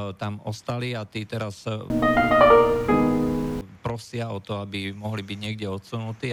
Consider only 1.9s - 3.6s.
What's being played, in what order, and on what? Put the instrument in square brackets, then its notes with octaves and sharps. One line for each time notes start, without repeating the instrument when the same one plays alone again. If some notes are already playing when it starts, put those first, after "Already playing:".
Already playing: [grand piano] B2 A#3 D#4
[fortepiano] D#5
F5
D#5
D5
A#4
[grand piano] D#3 G#3 B3 [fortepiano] G#4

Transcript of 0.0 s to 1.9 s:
tam ostali a tí teraz